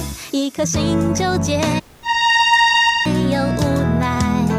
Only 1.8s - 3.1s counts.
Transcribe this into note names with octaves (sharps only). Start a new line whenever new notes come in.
A#5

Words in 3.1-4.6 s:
又无奈，